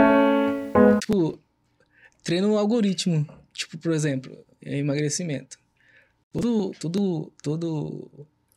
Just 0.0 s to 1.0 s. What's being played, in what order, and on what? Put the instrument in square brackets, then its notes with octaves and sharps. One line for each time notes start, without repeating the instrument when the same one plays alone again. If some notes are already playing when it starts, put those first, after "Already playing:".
Already playing: [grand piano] A3 C#4
G#3 B3